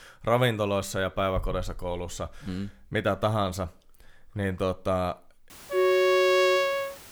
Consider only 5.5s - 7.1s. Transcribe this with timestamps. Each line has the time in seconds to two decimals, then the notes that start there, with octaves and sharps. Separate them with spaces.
5.72 F#4 C#5